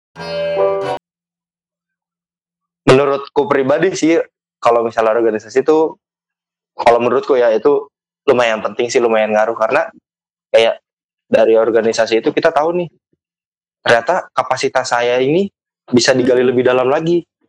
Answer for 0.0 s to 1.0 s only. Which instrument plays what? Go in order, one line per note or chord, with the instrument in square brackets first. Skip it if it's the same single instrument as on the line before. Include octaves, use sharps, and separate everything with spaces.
[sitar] E2 A#3
[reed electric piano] G4 B4 D5
[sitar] C3 D4 F#4